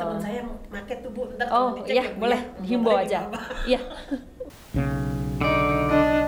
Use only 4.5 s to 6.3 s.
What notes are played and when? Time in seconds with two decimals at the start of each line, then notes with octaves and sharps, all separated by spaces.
4.74 B1 C#3 A#3
5.41 D3 D#4 D5
5.89 D4 D#5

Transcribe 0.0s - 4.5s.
teman saya make tuh bu ntar oh iya ya, boleh dihimbau aja iya